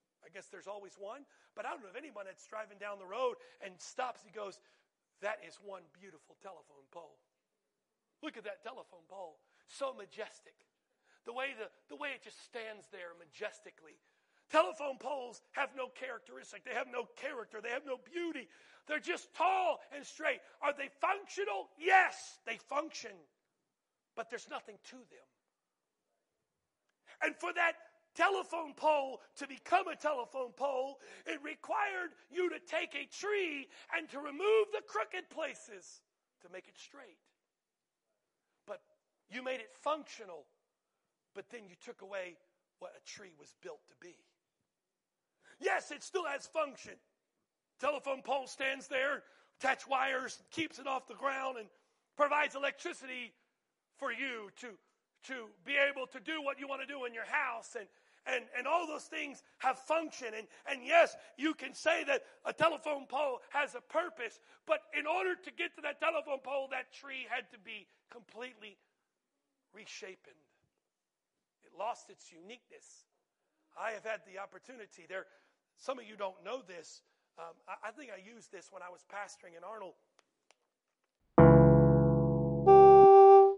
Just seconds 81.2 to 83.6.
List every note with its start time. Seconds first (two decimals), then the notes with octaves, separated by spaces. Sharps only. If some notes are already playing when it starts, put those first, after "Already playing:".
81.38 C#2 E3
82.67 G4